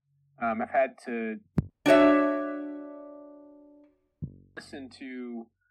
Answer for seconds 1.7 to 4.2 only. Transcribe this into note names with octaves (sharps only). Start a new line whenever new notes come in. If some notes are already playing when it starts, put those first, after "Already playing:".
D4 F#4 C#5 E5